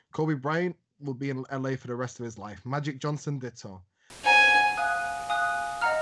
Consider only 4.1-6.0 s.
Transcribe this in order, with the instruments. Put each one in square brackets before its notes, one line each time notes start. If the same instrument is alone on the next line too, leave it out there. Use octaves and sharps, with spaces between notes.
[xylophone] C5 F#5 A#5 [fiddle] G#5
[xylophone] F5 G#5 D#6 F#6
F5 G#5 D#6 F#6
D#5 F#5 A#5 F6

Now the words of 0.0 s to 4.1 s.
Kobe Bryant will be in LA for the rest of his life. Magic Johnson, ditto.